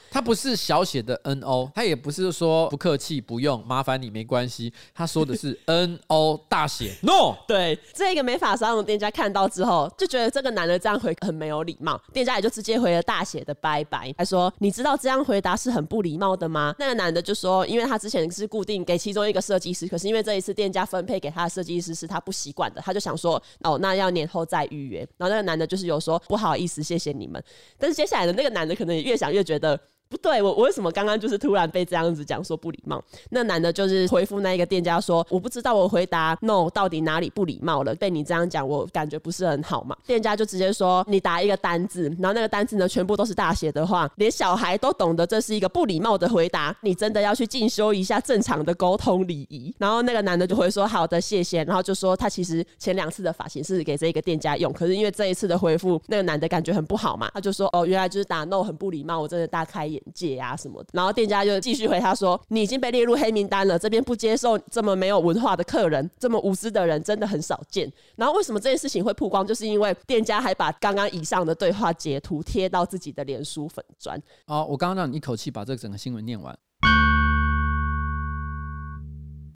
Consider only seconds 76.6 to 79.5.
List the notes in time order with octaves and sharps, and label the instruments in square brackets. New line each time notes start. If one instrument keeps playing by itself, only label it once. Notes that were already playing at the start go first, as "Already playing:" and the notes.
[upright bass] D2 [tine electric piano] C#6 F#6 G6